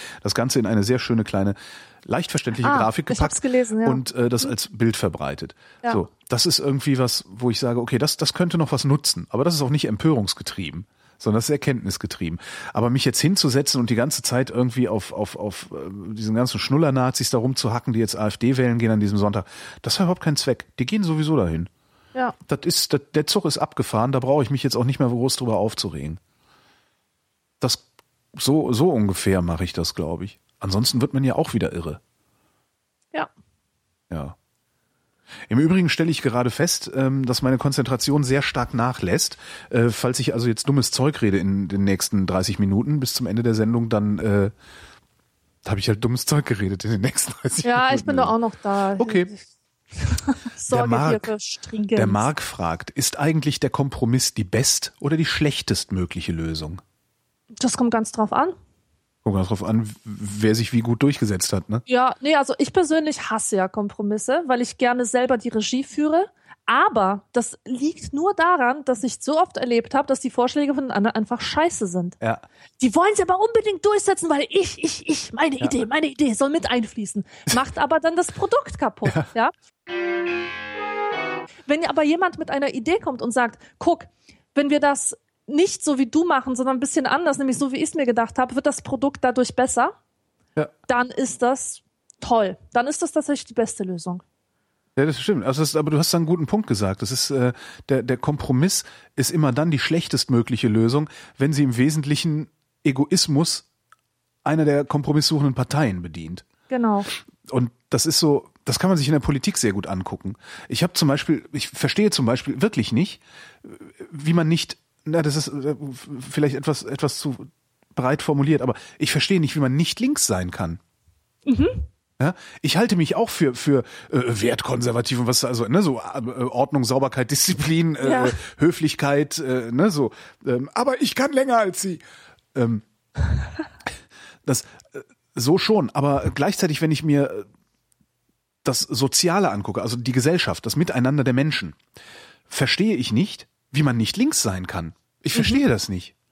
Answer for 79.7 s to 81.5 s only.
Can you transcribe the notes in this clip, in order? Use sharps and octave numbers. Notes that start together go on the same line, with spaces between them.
G3 F4
C5 G#5
G#4 A#4
C3 D#3 E3 F#4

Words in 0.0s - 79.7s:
Das Ganze in eine sehr schöne kleine, leicht verständliche Ah, Grafik ich gepackt hab's gelesen, ja. und äh, das als Bild verbreitet. Ja. So, das ist irgendwie was, wo ich sage, okay, das, das könnte noch was nutzen. Aber das ist auch nicht empörungsgetrieben sondern das ist erkenntnisgetrieben. Aber mich jetzt hinzusetzen und die ganze Zeit irgendwie auf, auf, auf äh, diesen ganzen Schnuller-Nazis da rumzuhacken, die jetzt AfD wählen gehen an diesem Sonntag, das hat überhaupt keinen Zweck. Die gehen sowieso dahin. ja. Das ist, das, der Zug ist abgefahren, da brauche ich mich jetzt auch nicht mehr groß drüber aufzuregen. Das, so, so ungefähr mache ich das, glaube ich. Ansonsten wird man ja auch wieder irre. Ja. Ja. Im Übrigen stelle ich gerade fest, ähm, dass meine Konzentration sehr stark nachlässt. Äh, Falls ich also jetzt dummes Zeug rede in den nächsten 30 Minuten bis zum Ende der Sendung, dann äh, habe ich halt dummes Zeug geredet in den nächsten 30 Minuten. Ja, ich bin da auch noch da. Okay. Sorge Der hier Marc- für Stringenz. Der Marc fragt, ist eigentlich der Kompromiss die best- oder die schlechtestmögliche Lösung? Das kommt ganz drauf an. Kommt ganz drauf an, wer sich wie gut durchgesetzt hat, ne? Ja, nee, also ich persönlich hasse ja Kompromisse, weil ich gerne selber die Regie führe. Aber das liegt nur daran, dass ich so oft erlebt habe, dass die Vorschläge von den anderen einfach scheiße sind. Ja. Die wollen sie aber unbedingt durchsetzen, weil ich, ich, ich, meine Idee, meine Idee soll mit einfließen. Macht aber dann das Produkt kaputt, ja.